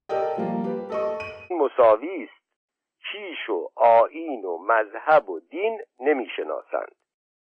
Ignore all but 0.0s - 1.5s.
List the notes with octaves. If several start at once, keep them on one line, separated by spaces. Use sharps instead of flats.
G4 A4 A#4 D5 D#5 G5
F3 G3 A#3
G4 B4
A4 D#5 C#6
D#7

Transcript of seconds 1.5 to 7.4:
مساوی است. کیش و آین و مذهب و دین نمی‌شناسند.